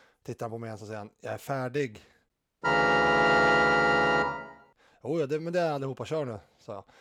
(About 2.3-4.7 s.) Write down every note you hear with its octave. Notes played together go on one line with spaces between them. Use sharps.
D2 C#3 E3 A#5 B5 F6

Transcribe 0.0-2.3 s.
Tittar han på mig och säger han, jag är färdig.